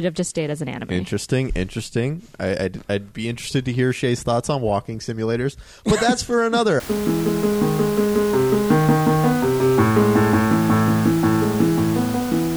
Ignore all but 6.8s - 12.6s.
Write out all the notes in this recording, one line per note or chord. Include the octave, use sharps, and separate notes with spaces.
G#3
E3
G#3
G#3
D#3
G#3
G#3
G#3
C3
G#3
D#3
D#3
D#3
B3
C3
C3
A2
G#3
A2
A2
E3
A2
E3
E3
A2
G#3
E3
A2
B3
B3
E3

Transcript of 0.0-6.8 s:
have just stayed as an anime. Interesting, interesting. I, I'd, I'd be interested to hear Shay's thoughts on walking simulators, but that's for another